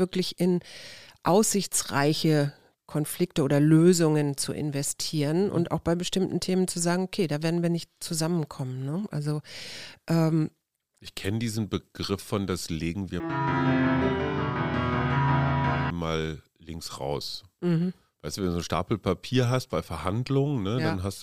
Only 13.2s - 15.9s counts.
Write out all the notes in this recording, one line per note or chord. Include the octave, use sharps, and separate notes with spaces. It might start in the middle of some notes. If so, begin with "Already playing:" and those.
Already playing: E3
C#3
F2
C3
E2
G3
D3
B2
E2
B2
C#2
C#3
E2
C#3
C#2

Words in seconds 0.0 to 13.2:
wirklich in aussichtsreiche Konflikte oder Lösungen zu investieren und auch bei bestimmten Themen zu sagen, okay, da werden wir nicht zusammenkommen. Ne? Also ähm, Ich kenne diesen Begriff von, das legen wir